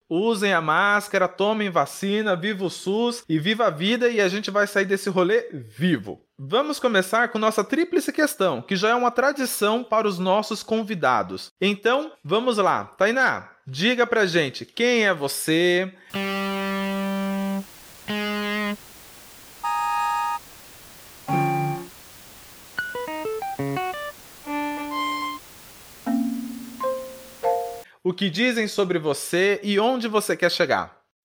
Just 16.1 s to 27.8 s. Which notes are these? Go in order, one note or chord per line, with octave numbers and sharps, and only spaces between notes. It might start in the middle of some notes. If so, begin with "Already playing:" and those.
G3
G#3
G#5 A#5 D#6
D3 F3 C#4 G5
F#6
B4
D#4
A4
G5
C#3
F#4
D5
D4
C6
A#3 C4 C#4
C5 C6
A#4 C5 F5 A5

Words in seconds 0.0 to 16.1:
Usem a máscara, tomem vacina, viva o SUS e viva a vida e a gente vai sair desse rolê vivo. Vamos começar com nossa tríplice questão, que já é uma tradição para os nossos convidados. Então, vamos lá. Tainá, diga pra gente quem é você,